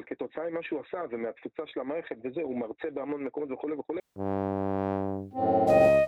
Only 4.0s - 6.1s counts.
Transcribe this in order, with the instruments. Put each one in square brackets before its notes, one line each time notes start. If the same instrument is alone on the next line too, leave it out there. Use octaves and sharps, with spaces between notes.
[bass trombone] G2
[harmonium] F#2 A2 C4
[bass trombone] C#2 [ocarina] D#5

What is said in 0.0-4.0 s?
כתוצאה ממה שהוא עשה ומהתפוצה של המערכת וזה, הוא מרצה בהמון מקומות וכולי וכולי,